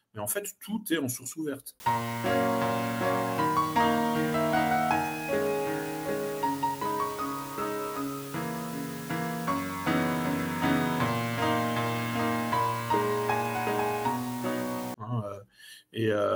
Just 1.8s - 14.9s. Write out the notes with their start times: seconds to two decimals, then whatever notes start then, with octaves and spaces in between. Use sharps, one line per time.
1.86 A#2 A#5
2.24 F#3 A#3 C#4
2.61 A#2
3.01 F#3 A#3 C#4
3.38 D#3 B5
3.57 C#6
3.76 A#3 D#4 A#5
4.15 D#3
4.34 E5
4.53 A#3 D#4 F#5
4.71 F#5
4.91 D#3 G#5
5.28 G#3 C#4
5.67 D#3
6.05 G#3 C#4
6.43 C#3 A#5
6.63 A#5
6.81 G#3 D#4 B5
7.00 C#6
7.19 C#3 D#6
7.58 G#3 D#4 E6
7.96 C#3 D#6
8.34 E3 A#3
8.72 C#3
9.09 E3 A#3
9.47 F#2 C#6
9.86 C#3 E3 B3 D#4
10.24 F#2
10.62 C#3 E3 B3 D#4
11.00 A#2
11.38 A#3 D#4
11.76 A#2
12.15 A#3 D#4
12.52 A#2 B5
12.90 G#3 D#4 A#5
13.29 A#2 G#5
13.55 F#5
13.67 G#3 D#4
13.79 G#5
14.05 B2 A#5
14.44 F#3 B3 D#4